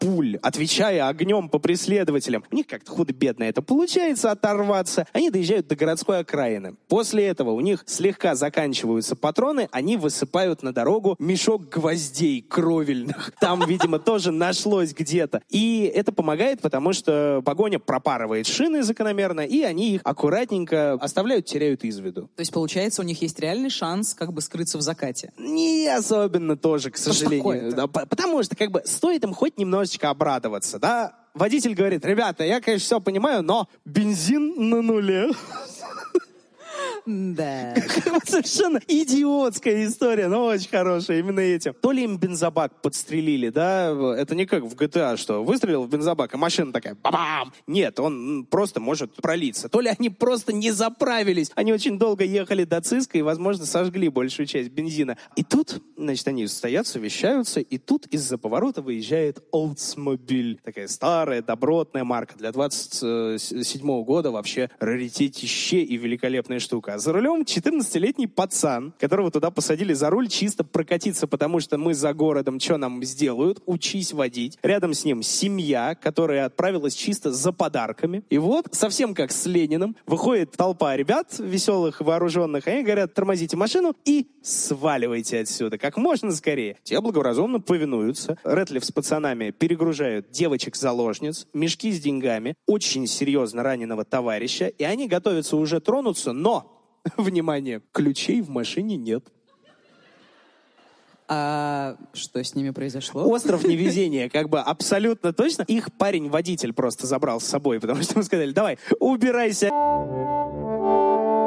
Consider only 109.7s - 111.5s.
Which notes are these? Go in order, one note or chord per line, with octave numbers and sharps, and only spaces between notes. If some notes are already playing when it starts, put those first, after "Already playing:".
Already playing: D4
D2
C3
D4
D2
A3
A3 D4 G4
A3
D4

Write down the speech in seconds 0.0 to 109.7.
пуль, отвечая огнем по преследователям, у них как-то худо-бедно это получается оторваться. Они доезжают до городской окраины. После этого у них слегка заканчиваются патроны, они высыпают на дорогу мешок гвоздей кровельных. Там, видимо, тоже нашлось где-то. И это помогает, потому что погоня пропарывает шины закономерно, и они их аккуратненько оставляют, теряют из виду. То есть, получается, у них есть реальный шанс как бы скрыться в закате. Не особенно тоже, к сожалению. Да, по- потому что как бы стоит им хоть немножечко обрадоваться, да? Водитель говорит, ребята, я, конечно, все понимаю, но бензин на нуле. Да. Совершенно идиотская история, но очень хорошая именно этим. То ли им бензобак подстрелили, да, это не как в GTA, что выстрелил в бензобак, а машина такая бабам! Нет, он просто может пролиться. То ли они просто не заправились, они очень долго ехали до Циска и, возможно, сожгли большую часть бензина. И тут, значит, они стоят, совещаются, и тут из-за поворота выезжает Oldsmobile. Такая старая, добротная марка. Для 27 года вообще раритетище и великолепная штука. А за рулем 14-летний пацан, которого туда посадили за руль чисто прокатиться, потому что мы за городом, что нам сделают? Учись водить. Рядом с ним семья, которая отправилась чисто за подарками. И вот, совсем как с Лениным, выходит толпа ребят веселых, вооруженных, они говорят, тормозите машину и сваливайте отсюда как можно скорее. Те благоразумно повинуются. Рэтлиф с пацанами перегружают девочек-заложниц, мешки с деньгами, очень серьезно раненого товарища, и они готовятся уже тронуться, но, внимание, ключей в машине нет. А что с ними произошло? Остров невезения, как бы абсолютно точно. Их парень-водитель просто забрал с собой, потому что ему сказали, давай, убирайся